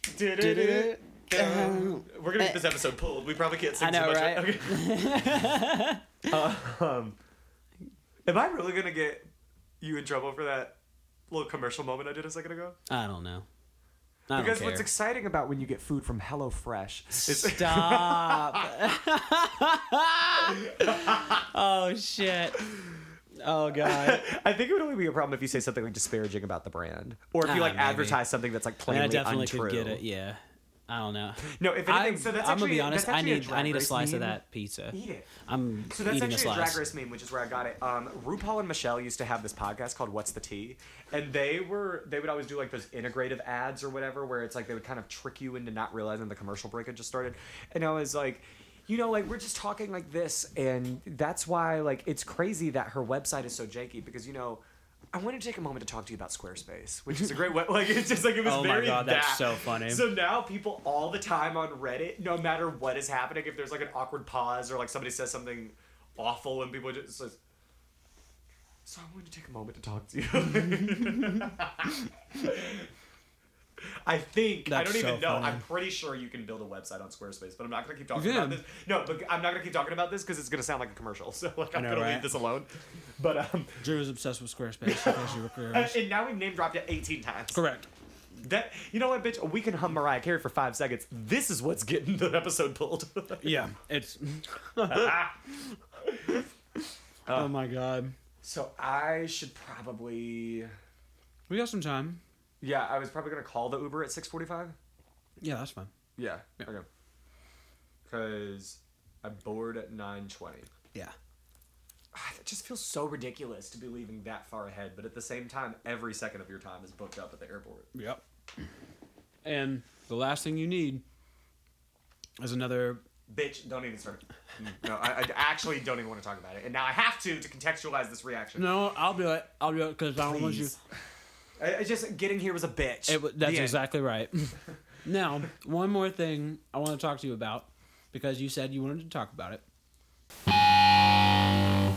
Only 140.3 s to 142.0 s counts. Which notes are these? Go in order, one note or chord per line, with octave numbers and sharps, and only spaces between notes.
G2 G#5